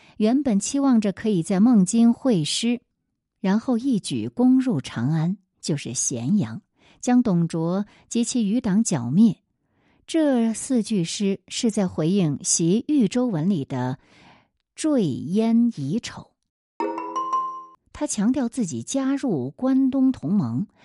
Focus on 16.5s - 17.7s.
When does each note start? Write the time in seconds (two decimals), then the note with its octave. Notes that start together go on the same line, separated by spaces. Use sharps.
16.80 E4 G#4 C5 A#5
16.98 B5
17.16 C6
17.33 C6